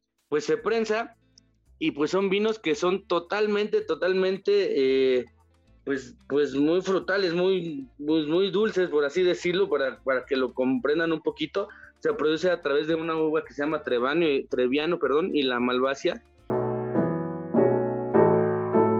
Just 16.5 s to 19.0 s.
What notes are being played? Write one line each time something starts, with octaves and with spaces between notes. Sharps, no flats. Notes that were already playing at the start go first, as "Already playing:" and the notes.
Already playing: B1 B2 A3
F#2 E3 B3
B1 B2 A3 C#4 F#4
A1 A2 A3 F#4 A4
A2 F#3 A3 E4 A4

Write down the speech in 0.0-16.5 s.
pues se prensa y pues son vinos que son totalmente, totalmente, eh, pues, pues muy frutales, muy, muy, dulces, por así decirlo, para, para que lo comprendan un poquito. Se produce a través de una uva que se llama Treviano, Treviano perdón, y la Malvasia.